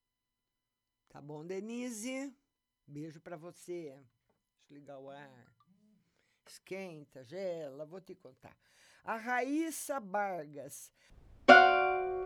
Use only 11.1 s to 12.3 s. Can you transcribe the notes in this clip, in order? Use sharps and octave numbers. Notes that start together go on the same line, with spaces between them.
F#4 C5 D5 F5 F#5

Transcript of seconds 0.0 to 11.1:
Tá bom, Denise? Beijo para você. Deixa eu ligar o ar. Esquenta, gela, vou te contar. A Raíssa Vargas.